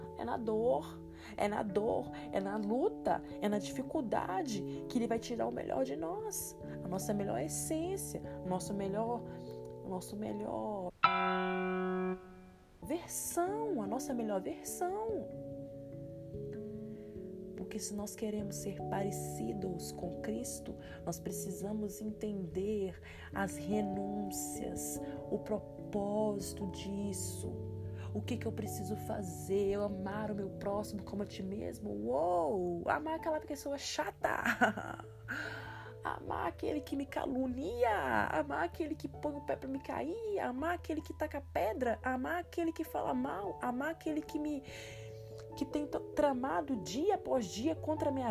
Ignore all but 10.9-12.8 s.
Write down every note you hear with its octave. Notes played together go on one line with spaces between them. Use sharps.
F#3 F5 G5 B5 E6